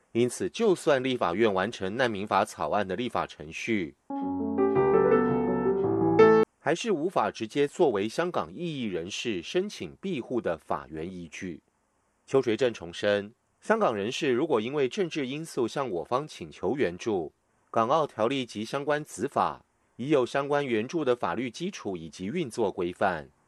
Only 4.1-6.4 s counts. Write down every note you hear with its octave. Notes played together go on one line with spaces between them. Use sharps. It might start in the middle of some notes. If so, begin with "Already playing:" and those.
Already playing: C#4
F#2
A3
C#4 G4
C#2 G4
F#3 A4
B4
B3 A4
C#2
F#3
G3
A1
E3
A3 A4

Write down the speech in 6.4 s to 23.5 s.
还是无法直接作为香港异议人士申请庇护的法源依据。邱垂正重申，香港人士如果因为政治因素向我方请求援助，港澳条例及相关子法已有相关援助的法律基础以及运作规范。